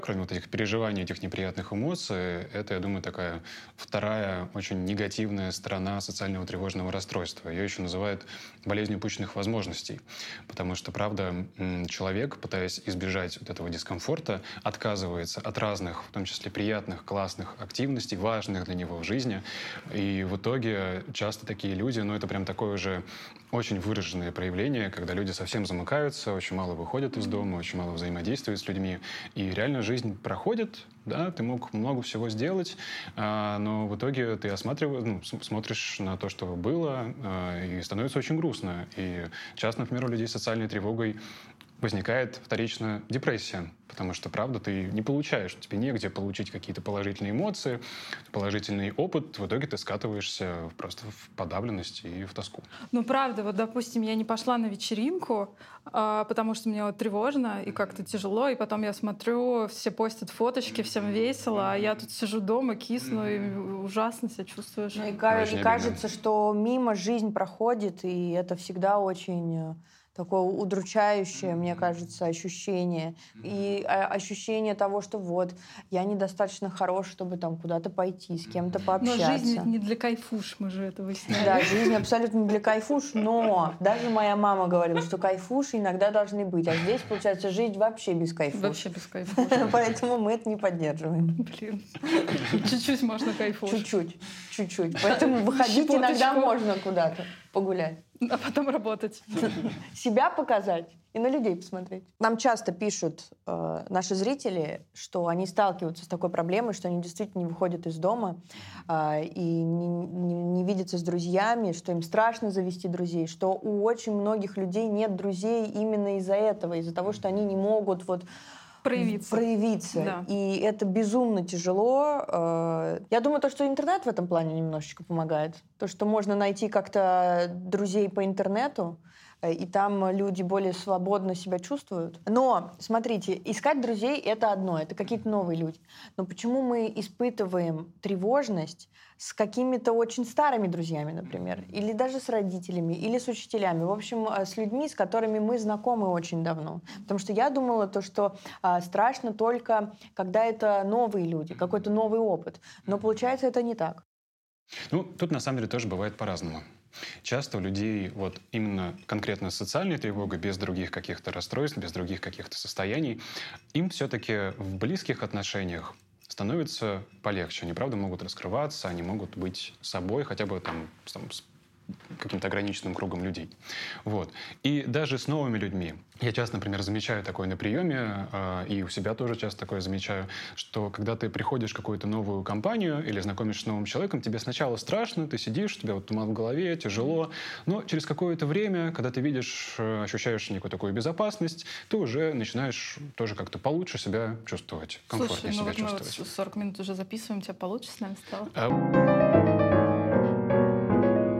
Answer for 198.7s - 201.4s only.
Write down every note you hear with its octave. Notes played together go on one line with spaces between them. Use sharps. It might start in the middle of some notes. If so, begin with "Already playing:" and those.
Already playing: C#3 E3 G3 C4 C5
C#3 E3 G3 C4 C5
D5
D#5
G#2 E3 A3 E5
D#5
D5
G#2 E3 A3 C#5
C#5
B2 G3 A#3 C5
B2 G3 A#3 C#5
A2 F3 G#3 B3
C#5
D#5